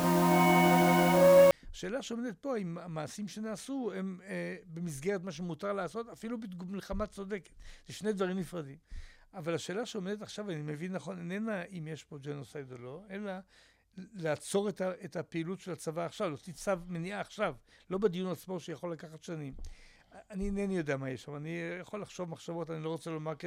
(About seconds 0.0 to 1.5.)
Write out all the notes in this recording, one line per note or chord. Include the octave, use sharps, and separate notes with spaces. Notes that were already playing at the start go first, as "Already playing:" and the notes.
Already playing: F3 C4 D#4
F#5
C#5